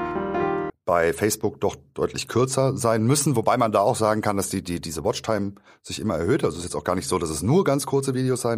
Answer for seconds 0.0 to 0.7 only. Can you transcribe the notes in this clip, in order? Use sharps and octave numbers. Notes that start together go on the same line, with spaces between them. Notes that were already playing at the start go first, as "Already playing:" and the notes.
Already playing: D#2 F4
G3
F4
D#3 G4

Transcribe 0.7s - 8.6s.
bei Facebook doch deutlich kürzer sein müssen, wobei man da auch sagen kann, dass die, die, diese Watchtime sich immer erhöht. Also es ist jetzt auch gar nicht so, dass es nur ganz kurze Videos sein